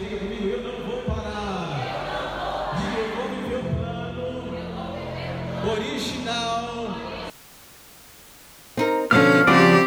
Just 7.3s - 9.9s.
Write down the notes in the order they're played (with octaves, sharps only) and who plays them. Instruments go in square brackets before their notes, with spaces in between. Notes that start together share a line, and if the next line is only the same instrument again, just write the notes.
[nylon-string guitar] C4 D#4 A#4
[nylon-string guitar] B2 D3 [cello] F3 C#4 [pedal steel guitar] F6
[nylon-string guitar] C#3 G3 F#4 [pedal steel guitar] F3 D5 [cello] C4 G4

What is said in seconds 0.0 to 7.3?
Diga comigo, eu não vou parar. Diga, eu vou viver o plano original